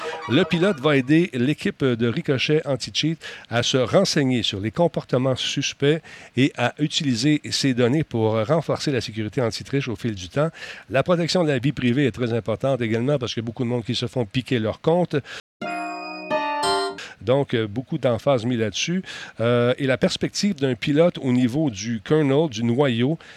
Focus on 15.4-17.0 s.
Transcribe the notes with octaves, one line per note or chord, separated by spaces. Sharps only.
F#3 D#4 F5 D#7
D4 D5 D#5 A5 A#5
G4 F5 C6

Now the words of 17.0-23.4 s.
Donc, euh, beaucoup d'emphase mis là-dessus. Euh, et la perspective d'un pilote au niveau du kernel, du noyau,